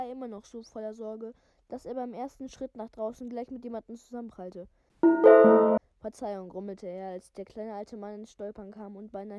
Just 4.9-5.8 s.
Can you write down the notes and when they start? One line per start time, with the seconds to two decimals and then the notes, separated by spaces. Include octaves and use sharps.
5.03 E4
5.24 A4 C5 E5
5.44 A3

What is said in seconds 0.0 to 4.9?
er immer noch so voller Sorge, dass er beim ersten Schritt nach draußen gleich mit jemandem zusammenprallte.